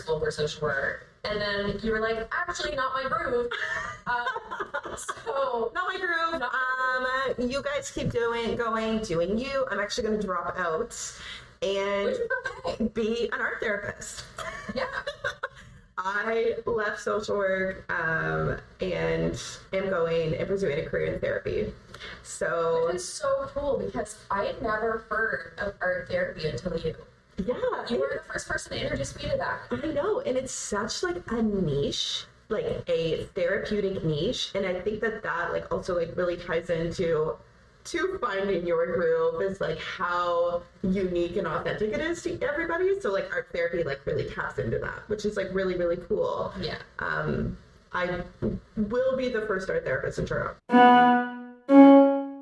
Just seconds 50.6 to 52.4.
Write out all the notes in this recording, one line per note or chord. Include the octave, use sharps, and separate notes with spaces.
B3
C#4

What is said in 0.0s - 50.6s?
school for social work, and then you were like, actually, not my groove. um, so Not my groove. Um, you guys keep doing, going, doing you. I'm actually going to drop out and which is okay. be an art therapist. Yeah. I left social work um, and am going and pursuing a career in therapy. So Which is so cool because I had never heard of art therapy until you. yeah, You were the first person to introduce me to that. I know, and it's such like a niche, like a therapeutic niche, and I think that that like also like really ties into to finding your groove is like how unique and authentic it is to everybody. So like art therapy like really taps into that, which is like really really cool. Yeah. Um, I will be the first art therapist in Truro.